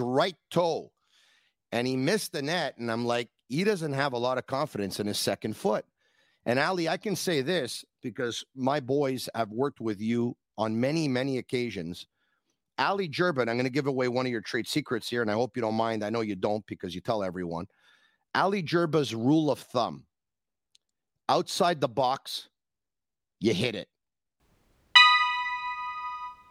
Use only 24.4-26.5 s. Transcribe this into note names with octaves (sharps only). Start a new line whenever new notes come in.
B5 D#6 B6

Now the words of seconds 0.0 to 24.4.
right toe and he missed the net. And I'm like, he doesn't have a lot of confidence in his second foot. And Ali, I can say this because my boys have worked with you on many, many occasions. Ali Gerba, I'm going to give away one of your trade secrets here, and I hope you don't mind. I know you don't because you tell everyone. Ali Gerba's rule of thumb outside the box, you hit it.